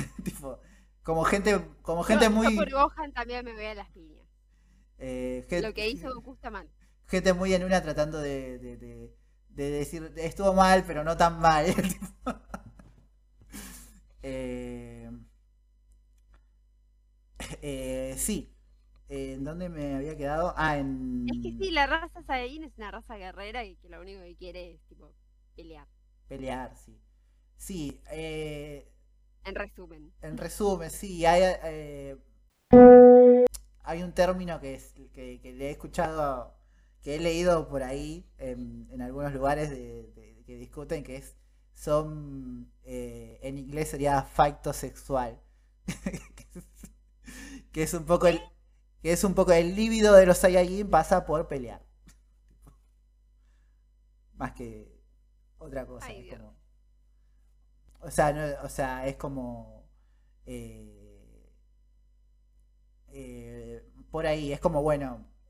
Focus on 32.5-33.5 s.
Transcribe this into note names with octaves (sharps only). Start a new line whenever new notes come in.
B3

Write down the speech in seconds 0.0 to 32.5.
tipo, como gente, como gente muy. por Gohan también me voy a las piñas. Eh, lo que hizo Goku está mal. Gente muy en una tratando de, de, de decir, estuvo mal, pero no tan mal. Eh, eh, sí. ¿En dónde me había quedado? Ah, en. Es que sí, la raza Saiyajin es una raza guerrera y que lo único que quiere es, tipo, pelear. Pelear, sí. Sí, eh, En resumen. En resumen, sí. Hay, eh,